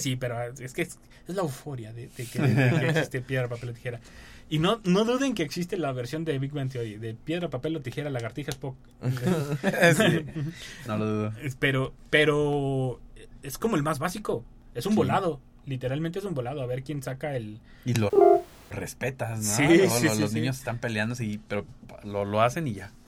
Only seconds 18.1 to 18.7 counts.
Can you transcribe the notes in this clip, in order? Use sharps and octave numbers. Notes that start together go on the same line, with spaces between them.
F4 G4 G#4 E5 F5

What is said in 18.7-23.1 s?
respetas, ¿no? Sí, sí, lo- sí, los sí. niños están peleando, sí, pero lo, lo hacen y ya.